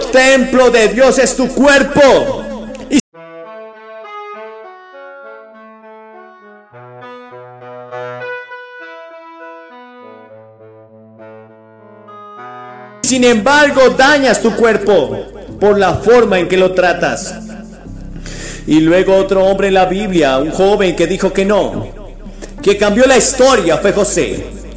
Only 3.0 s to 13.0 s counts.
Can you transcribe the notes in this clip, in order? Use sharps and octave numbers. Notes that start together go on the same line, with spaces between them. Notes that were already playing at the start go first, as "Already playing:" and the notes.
E3
A3
A3
G#4
A3
F#4
C#4
A3
A3
A3
F#4
G#3
B2
B3
B2
B2
B2
B4
B4
E4
E4
B4
B3
A2
A2
A2
A2
A2
A2
G#3
G#4
B2
G#3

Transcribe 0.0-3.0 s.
templo de Dios es tu cuerpo. Y